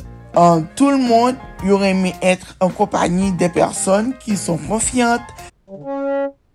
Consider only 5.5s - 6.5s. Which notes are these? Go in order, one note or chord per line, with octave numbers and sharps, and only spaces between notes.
G3
D3
C#4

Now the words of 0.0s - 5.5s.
Tout le monde yor eme etre en kompagnie de personnes qui son confiante